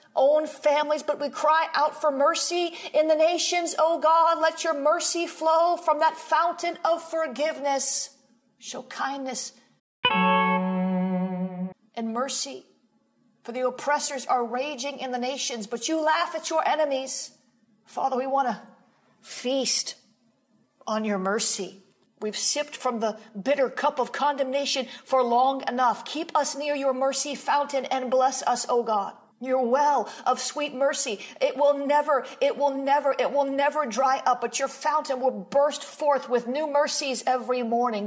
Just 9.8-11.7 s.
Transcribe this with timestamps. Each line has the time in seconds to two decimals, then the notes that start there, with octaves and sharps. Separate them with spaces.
10.05 B4
10.10 F#3 A4 C#5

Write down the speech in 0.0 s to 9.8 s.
own families, but we cry out for mercy in the nations. Oh God, let your mercy flow from that fountain of forgiveness. Show kindness